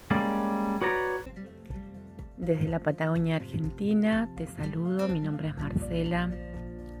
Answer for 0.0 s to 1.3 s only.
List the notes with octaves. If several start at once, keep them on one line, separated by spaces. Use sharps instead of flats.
G3 G#3 A#3 C#4 D5
F#4 B4 C#5 D5 A#5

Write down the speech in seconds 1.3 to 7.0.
Desde la Patagonia Argentina te saludo, mi nombre es Marcela.